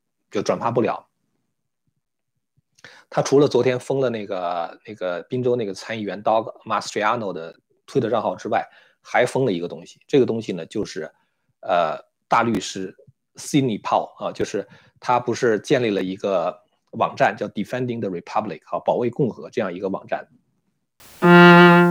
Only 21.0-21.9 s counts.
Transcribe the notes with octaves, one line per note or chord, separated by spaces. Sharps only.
F3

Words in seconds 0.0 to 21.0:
就转发不了。他除了昨天封了那个那个宾州那个参议员 Dog Mastriano 的推特账号之外，还封了一个东西。这个东西呢，就是呃大律师 Sidney Powell 啊，就是 他不是建立了一个 网站叫 Defending the Republic 啊，保卫共和这样一个网站。